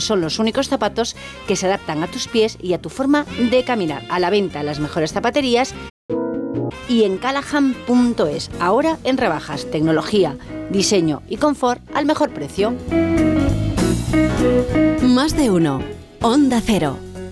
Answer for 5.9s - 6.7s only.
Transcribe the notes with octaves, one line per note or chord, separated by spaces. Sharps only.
A#3 C4 E4 A#4 B4
C#4
B2 D4 F4 G#4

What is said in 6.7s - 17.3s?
y en callahan.es. Ahora en rebajas, tecnología, diseño y confort al mejor precio. Más de uno. Onda Cero.